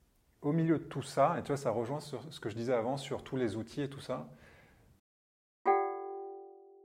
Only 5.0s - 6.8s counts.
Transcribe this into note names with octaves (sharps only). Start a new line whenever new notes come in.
F4 G4 A4 D5 F#5 G5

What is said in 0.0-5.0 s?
au milieu de tout ça, et tu vois, ça rejoint sur ce que je disais avant sur tous les outils et tout ça,